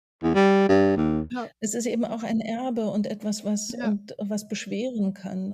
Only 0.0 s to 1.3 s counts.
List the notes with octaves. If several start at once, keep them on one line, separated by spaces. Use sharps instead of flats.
E2
G3
G2
D#2